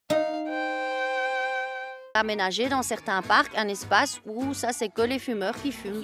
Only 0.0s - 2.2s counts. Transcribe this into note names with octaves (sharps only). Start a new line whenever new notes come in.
D#4 F5
C5 G5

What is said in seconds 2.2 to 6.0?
aménager dans certains parcs un espace où ça c'est que les fumeurs qui fument,